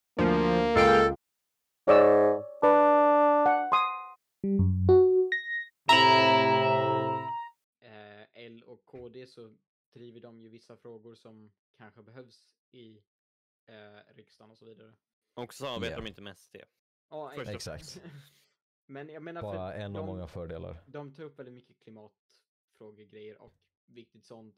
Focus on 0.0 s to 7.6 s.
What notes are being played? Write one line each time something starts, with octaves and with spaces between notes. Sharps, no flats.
D2 F3 A#3
C#2 G#3 A4 F5 G5
G#2 C#5 D5 E6
D4 B4
F#5
C6 D#6
G3
F#2
F#4
A#6
A2 C3 E5 A#5 B5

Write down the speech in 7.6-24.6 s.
eh, L och KD så driver de ju vissa frågor som kanske behövs i eh, riksdagen och så vidare. Och så samarbetar Ja. de inte med SD. Ja, Först Exakt. Men jag menar, Bara en de, av många fördelar. de tar upp väldigt mycket klimatfrågor, grejer och viktigt sånt.